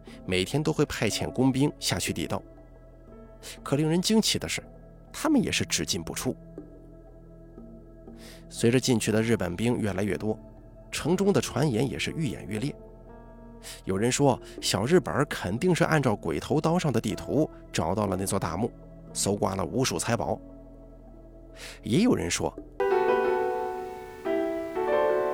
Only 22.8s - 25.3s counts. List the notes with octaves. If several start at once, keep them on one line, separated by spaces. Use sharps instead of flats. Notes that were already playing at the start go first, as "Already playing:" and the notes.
Already playing: G4 B4
F#4 A4
G4 B4
F#4 A4
E4 G4
F#4 A4
D5
A4 C5
F#4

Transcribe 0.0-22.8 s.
每天都会派遣工兵下去地道。可令人惊奇的是，他们也是只进不出。随着进去的日本兵越来越多，城中的传言也是愈演愈烈。有人说，小日本肯定是按照鬼头刀上的地图找到了那座大墓，搜刮了无数财宝。也有人说，